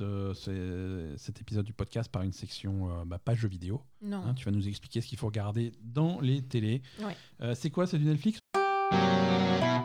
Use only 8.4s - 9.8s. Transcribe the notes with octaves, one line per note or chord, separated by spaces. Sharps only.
G4
G2 C3 F#3 A#3
B2 E4